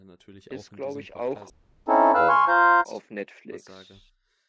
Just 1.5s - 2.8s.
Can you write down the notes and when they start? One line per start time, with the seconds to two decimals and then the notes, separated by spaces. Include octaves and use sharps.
1.88 C4 C#4 D#4 E4 A4
2.15 E2 B4 F5 E6 F#6
2.29 G#5 C6 C#6 F6
2.48 F4 C5 F5 A#5 G6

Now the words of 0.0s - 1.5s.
dann natürlich ist, auch. Ist, glaube ich, auch